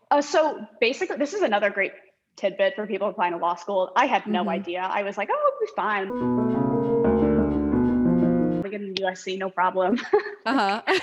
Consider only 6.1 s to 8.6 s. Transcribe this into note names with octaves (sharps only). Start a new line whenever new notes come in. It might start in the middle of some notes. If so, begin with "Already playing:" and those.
Already playing: B3
B2
A3
C#3
A#3
A#3
D2
D3
D2
D3
B2
B2
F3
F3
D#3